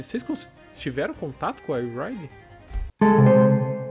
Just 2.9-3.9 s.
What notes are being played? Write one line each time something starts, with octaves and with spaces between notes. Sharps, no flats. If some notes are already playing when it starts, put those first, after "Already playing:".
G#3 A4
C3
C5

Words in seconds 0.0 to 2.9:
Vocês tiveram contato com o Air Ride?